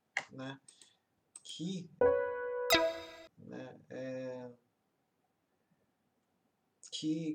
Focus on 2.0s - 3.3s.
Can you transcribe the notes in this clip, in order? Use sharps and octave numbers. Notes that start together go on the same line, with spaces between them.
B4 C#5
E4 E5 D#6